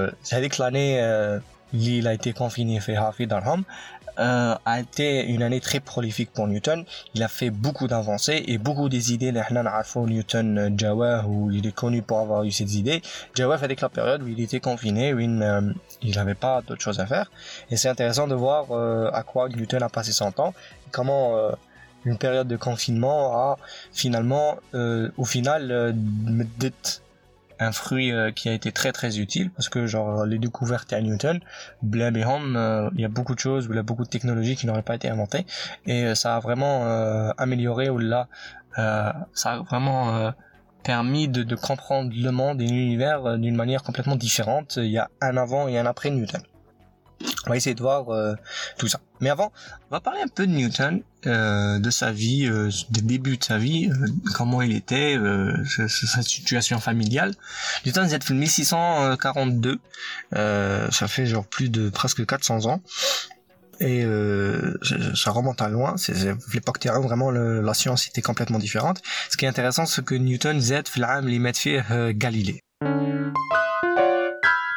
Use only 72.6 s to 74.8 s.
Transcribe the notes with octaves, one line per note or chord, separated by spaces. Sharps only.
D3 C#4
C6
E5 C6 D#6 F#6
F4
F4 C#5 D5 F#5
B5 E6 F6 G6 G#6 B6